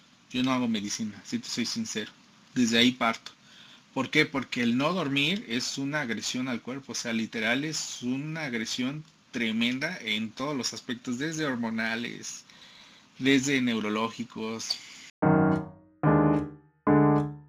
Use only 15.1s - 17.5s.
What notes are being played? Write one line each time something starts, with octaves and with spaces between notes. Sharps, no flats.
G#1 F#2 D#3
D#2 D3 G#3 D4
D2 D3 G#3 D4